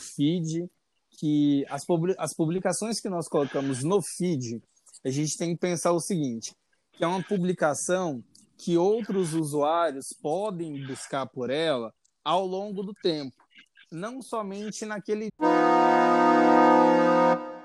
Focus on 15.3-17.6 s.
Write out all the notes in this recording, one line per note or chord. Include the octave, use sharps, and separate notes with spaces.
F3 B3 D#4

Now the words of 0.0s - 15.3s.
feed, que as, as publicações que nós colocamos no feed, a gente tem que pensar o seguinte, que é uma publicação que outros usuários podem buscar por ela ao longo do tempo não somente naquele